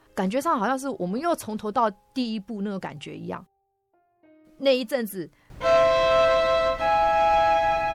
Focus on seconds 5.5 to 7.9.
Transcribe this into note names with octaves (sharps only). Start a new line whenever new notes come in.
C5 E5
E5 G#5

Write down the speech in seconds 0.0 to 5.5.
感觉上好像是我们又从头到第一步那个感觉一样。那一阵子